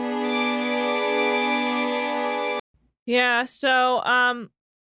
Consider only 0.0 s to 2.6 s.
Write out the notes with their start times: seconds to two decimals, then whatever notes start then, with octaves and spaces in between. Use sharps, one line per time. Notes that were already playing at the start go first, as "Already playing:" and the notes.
Already playing: B3 D4 G#4
0.24 D6
0.64 D6
2.20 D6